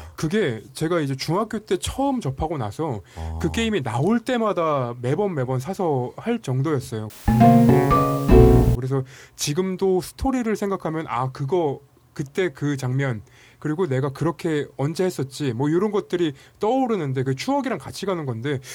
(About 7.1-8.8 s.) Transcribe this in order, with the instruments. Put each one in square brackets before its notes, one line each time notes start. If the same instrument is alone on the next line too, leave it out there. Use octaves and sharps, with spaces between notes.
[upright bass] B2 [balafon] A3
[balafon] D3 F5 [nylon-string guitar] A#3
[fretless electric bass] C#3 [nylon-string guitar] F#4 A4
[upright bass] C#4 [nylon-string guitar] B4 D#5 [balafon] D6
[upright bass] E1 A#1 [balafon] A#3 A4 [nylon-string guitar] C4 E4 F#4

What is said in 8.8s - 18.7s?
그래서 지금도 스토리를 생각하면 아 그거 그때 그 장면 그리고 내가 그렇게 언제 했었지 뭐 이런 것들이 떠오르는데 그 추억이랑 같이 가는 건데